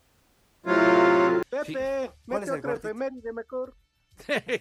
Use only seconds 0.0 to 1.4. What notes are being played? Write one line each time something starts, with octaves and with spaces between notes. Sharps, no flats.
A2 C3 F#3 F4